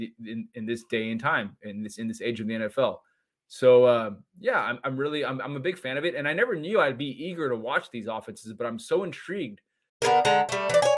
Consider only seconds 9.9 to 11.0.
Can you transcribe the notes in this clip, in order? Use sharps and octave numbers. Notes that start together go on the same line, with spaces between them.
D3 B3 G#4 A#4
D3 G#3 A4 A#5
G3 A3
E3 D5
C#5 G#5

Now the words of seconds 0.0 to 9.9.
in, in this day and time in this in this age of the NFL. So uh, yeah, I'm, I'm really I'm, I'm a big fan of it, and I never knew I'd be eager to watch these offenses, but I'm so intrigued